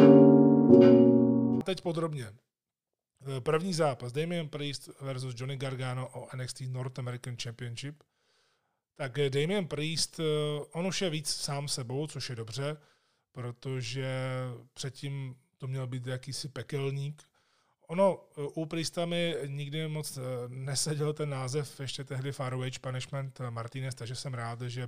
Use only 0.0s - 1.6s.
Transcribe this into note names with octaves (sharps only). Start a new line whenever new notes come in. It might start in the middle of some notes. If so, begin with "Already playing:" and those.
Already playing: D3 A#3 C#4 G4
B2 A#3 C#4 F#4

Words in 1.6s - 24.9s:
teď podrobně. První zápas Damian Priest versus Johnny Gargano o NXT North American Championship. Tak Damian Priest, on už je víc sám sebou, což je dobře, protože předtím to měl být jakýsi pekelník. Ono u Priesta mi nikdy moc neseděl ten název, ještě tehdy Faraway Punishment Martinez, takže jsem rád, že